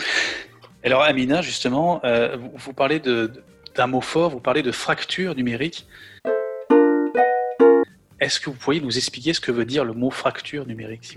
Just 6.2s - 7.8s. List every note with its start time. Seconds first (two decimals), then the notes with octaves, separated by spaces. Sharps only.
6.25 A4 C5 E5
6.70 D4 F4 A#4
7.15 B4 D#5 F#5
7.59 C#4 F4 A#4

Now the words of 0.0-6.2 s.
Alors Amina, justement, euh, vous, parlez d'un mot fort, vous parlez de fracture numérique.